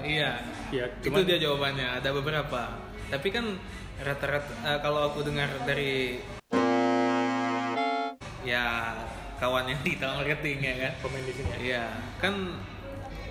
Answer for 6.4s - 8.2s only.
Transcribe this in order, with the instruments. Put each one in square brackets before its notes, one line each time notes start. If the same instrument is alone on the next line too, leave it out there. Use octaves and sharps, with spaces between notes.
[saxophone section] A#2 [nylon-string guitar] C4 C5
[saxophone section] C#4 A4 F5